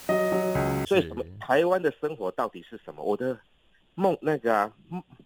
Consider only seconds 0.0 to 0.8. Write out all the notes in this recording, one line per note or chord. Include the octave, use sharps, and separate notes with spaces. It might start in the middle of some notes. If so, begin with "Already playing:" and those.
F#3 D#5
F#3
C#2